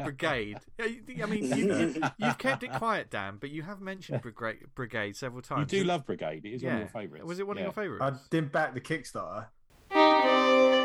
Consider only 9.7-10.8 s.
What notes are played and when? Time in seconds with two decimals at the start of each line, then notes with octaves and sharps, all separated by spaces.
9.92 D#4 G4
10.23 C4 D5